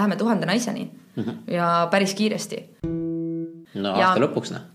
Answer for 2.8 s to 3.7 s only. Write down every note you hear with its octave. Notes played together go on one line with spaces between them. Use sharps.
E3